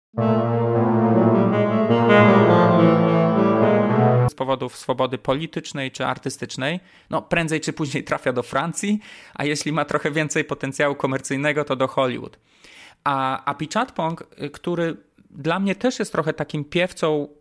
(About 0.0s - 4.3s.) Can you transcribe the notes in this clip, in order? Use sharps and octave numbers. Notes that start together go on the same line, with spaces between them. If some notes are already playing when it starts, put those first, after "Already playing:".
A#2 A3
A#3
A2 B3
A#3
A#2
F#3
G3
G#3
A3
A#2 A#3
G#3
A2
G3
F3
E3
E3
G3
A#2 G#3
B2 A3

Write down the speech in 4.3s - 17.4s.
z powodów swobody politycznej, czy artystycznej, no prędzej czy później trafia do Francji, a jeśli ma trochę więcej potencjału komercyjnego, to do Hollywood. A, a Pichatpong, y, który dla mnie też jest trochę takim piewcą